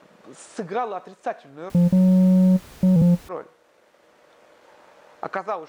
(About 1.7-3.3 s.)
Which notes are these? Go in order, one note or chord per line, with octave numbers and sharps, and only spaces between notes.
F3
F#3
F#3
E3
F3